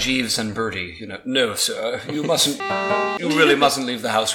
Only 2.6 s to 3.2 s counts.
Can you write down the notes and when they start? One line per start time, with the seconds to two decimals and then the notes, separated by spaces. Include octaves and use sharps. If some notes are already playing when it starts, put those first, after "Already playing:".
Already playing: G4
2.70 G3 A3
2.89 G#3 A#3